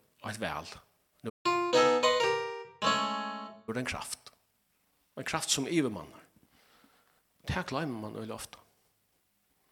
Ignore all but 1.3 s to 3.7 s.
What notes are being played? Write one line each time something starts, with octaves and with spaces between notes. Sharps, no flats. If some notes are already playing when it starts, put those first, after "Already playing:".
F4
B3 D#4 G#4 A4
B4 D#5 F#5 C6
G4 A#4
G#3 A3 C#4